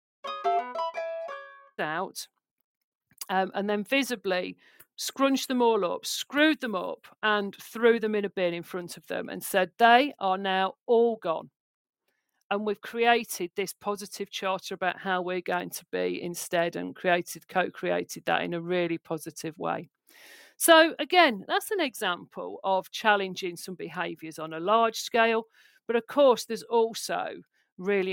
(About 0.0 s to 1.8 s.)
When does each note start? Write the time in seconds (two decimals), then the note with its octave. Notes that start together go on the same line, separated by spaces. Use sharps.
0.24 C#5 C6 D#6
0.44 G4 A4 F5 E6
0.59 B3
0.75 E5 B5
0.94 E5 G#5 D6
1.28 C#5 D6 G6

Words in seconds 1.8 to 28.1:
out um, and then visibly scrunched them all up, screwed them up, and threw them in a bin in front of them and said, They are now all gone. And we've created this positive charter about how we're going to be instead and created, co created that in a really positive way. So, again, that's an example of challenging some behaviours on a large scale. But of course, there's also really